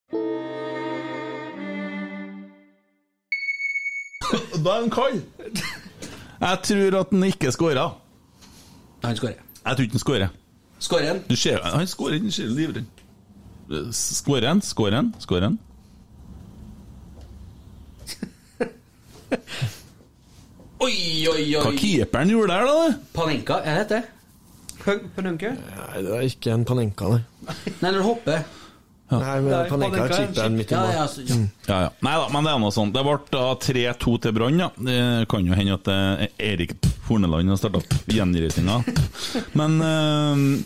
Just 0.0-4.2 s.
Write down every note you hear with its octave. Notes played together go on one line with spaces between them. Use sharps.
C3 D#4 E4 A4
G3 D4
C#7